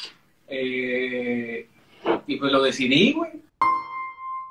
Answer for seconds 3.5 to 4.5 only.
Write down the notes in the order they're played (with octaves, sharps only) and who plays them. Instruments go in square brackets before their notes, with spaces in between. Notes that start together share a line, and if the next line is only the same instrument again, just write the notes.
[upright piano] C6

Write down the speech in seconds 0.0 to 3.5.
Eh, y pues lo decidí, güey.